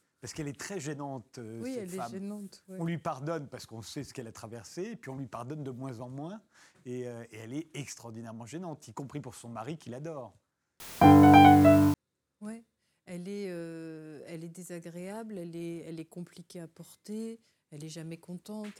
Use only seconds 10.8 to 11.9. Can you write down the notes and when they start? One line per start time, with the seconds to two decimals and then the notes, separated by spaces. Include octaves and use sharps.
11.01 G2 D3 G5
11.23 F#5
11.34 G5
11.44 F#5
11.65 E5